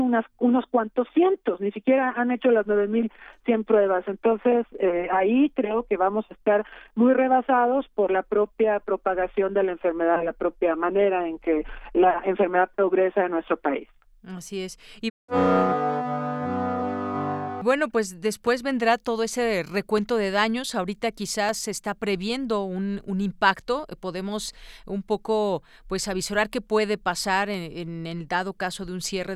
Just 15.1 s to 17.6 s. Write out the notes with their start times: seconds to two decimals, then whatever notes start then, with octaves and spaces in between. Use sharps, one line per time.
15.31 F#2 B3
15.68 D3
16.04 D3
16.41 F#2
16.78 G2
17.14 D3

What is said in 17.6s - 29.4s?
bueno, pues después vendrá todo ese recuento de daños. Ahorita quizás se está previendo un, un impacto. Podemos un poco pues avisorar qué puede pasar en, el dado caso de un cierre